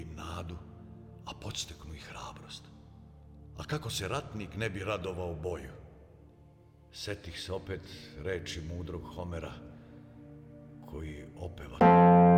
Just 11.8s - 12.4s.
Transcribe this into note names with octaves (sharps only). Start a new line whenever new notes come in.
F2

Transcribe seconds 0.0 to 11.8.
im nadu, a podsteknu i hrabrost. A kako se ratnik ne bi radovao boju? Setih se opet reči mudrog Homera, koji opeva